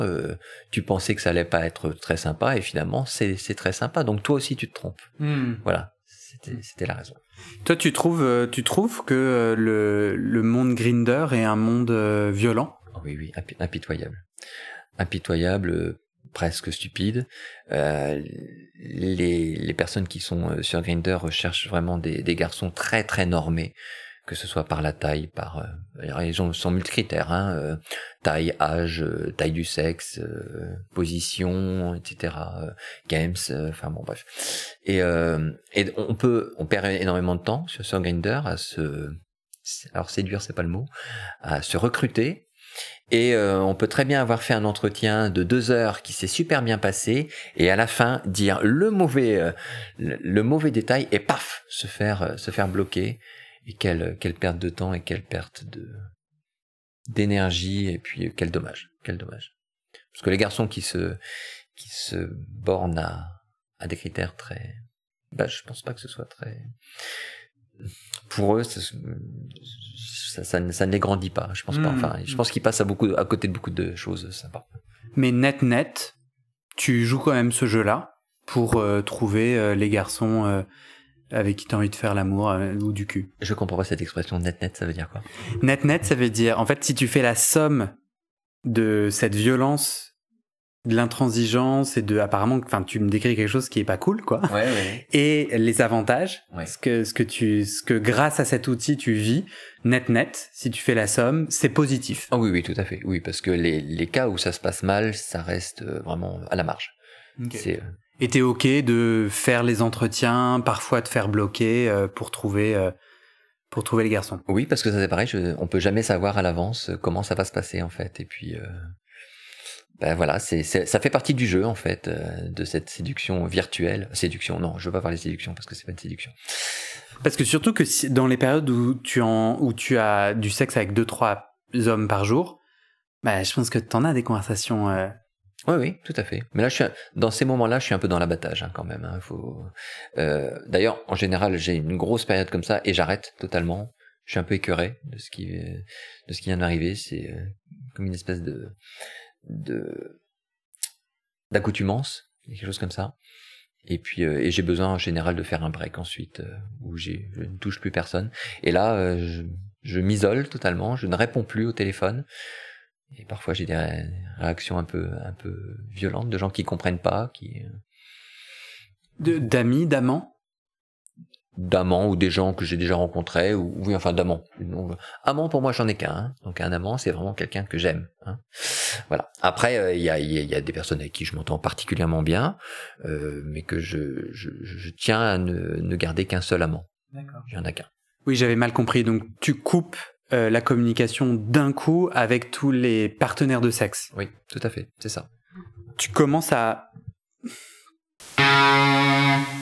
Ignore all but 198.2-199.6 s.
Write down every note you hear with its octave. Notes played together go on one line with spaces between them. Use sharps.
C#3